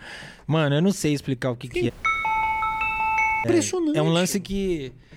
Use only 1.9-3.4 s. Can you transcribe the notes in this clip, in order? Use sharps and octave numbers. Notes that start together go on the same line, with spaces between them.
E6 C#7
A5
A5
E6
E6 E7
A5
A5 C#7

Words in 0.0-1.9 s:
Mano, eu não sei explicar o que, É que é.